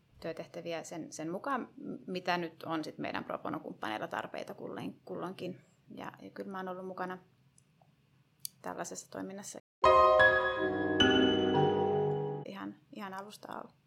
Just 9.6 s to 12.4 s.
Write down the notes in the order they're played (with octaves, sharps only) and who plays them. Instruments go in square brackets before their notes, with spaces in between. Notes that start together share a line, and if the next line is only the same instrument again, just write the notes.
[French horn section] F#4 [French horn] C5 [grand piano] D#5 C6
[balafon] B5 C#6 [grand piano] G#6
[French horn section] G2 D#3 F#4 [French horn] D#4
[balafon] A3 C4 G4 [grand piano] F#7
[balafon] D3 G5 [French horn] G#4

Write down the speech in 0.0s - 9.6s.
työtehtäviä sen, sen mukaan, mitä nyt on sit meidän pro bono-kumppaneilla tarpeita kulloin, kulloinkin. Ja, ja kyllä mä oon ollut mukana tällaisessa toiminnassa